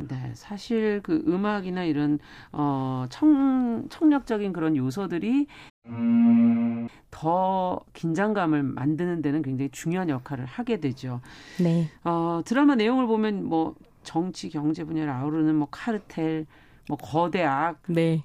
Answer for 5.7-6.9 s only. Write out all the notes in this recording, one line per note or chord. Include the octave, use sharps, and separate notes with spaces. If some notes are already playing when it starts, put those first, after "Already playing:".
A#2